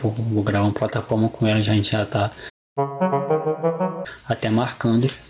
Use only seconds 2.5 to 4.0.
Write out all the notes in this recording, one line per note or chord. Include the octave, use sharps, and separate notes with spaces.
C#3
F#3
C#3
D#3
D#3
E3
F#3